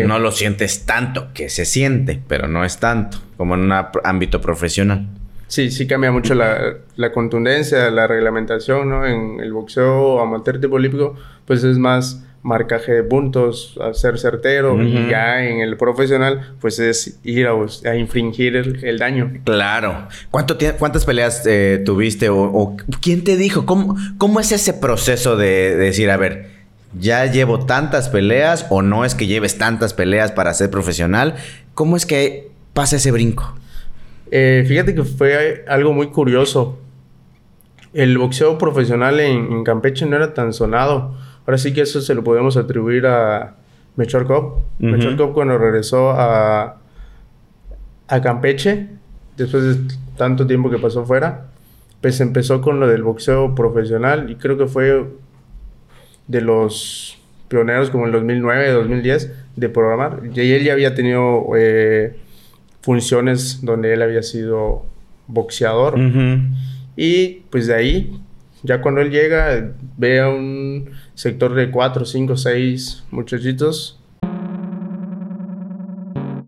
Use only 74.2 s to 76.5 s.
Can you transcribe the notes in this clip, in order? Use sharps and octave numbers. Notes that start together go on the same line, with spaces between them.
F3 F#3 G#3
C#3 G3 A#3